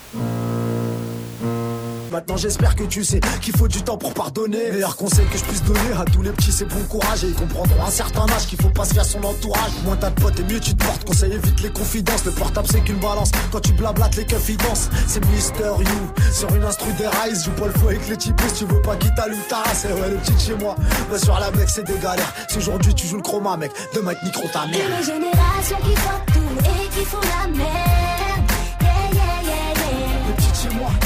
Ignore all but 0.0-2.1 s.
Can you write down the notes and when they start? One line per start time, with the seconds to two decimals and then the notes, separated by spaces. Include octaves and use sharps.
0.15 A#1 A#2
1.40 A#2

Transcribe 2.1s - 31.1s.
Maintenant, j'espère que tu sais qu'il faut du temps pour pardonner. Meilleur conseil que je puisse donner à tous les petits, c'est bon courage. Et ils comprendront un certain âge qu'il faut pas se faire son entourage. Moins t'as de potes et mieux tu te portes. Conseil évite les confidences. Le portable, c'est qu'une balance. Quand tu blablates, les keufs C'est Mister You. Sur une instru des rise, joue pas le feu avec les types. Tu veux pas quitter ta c'est ouais, le petit chez moi. Bah, sur la mec, c'est des galères. Si aujourd'hui tu joues le chroma, mec, demain, micro ta mère. Les générations qui font tout et qui font la merde. Yeah, yeah, yeah, yeah. Le petit chez moi,